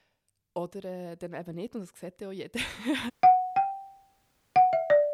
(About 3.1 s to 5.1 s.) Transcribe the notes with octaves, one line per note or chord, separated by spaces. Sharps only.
F#5
G5
F#5
E5
D5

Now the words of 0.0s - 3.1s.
Oder äh, dann eben nicht, und das sieht ja auch jeder.